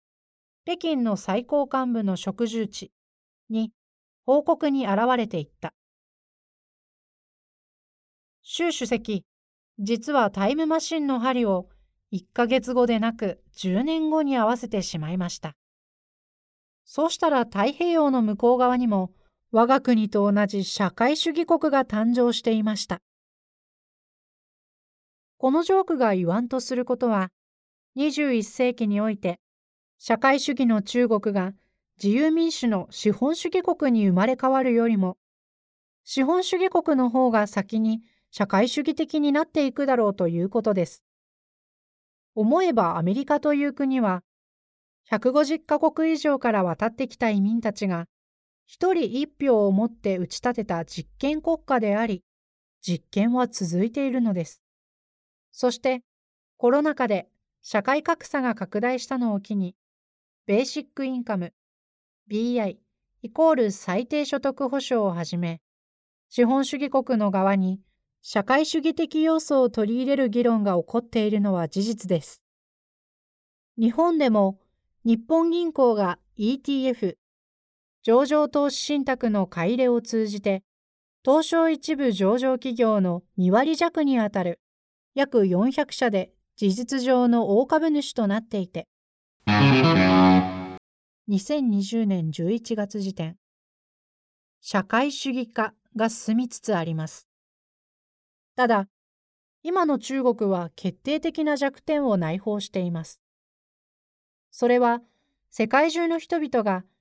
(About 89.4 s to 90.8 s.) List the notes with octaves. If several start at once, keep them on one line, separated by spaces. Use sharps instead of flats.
G#2
C#3
C3
E3
F#2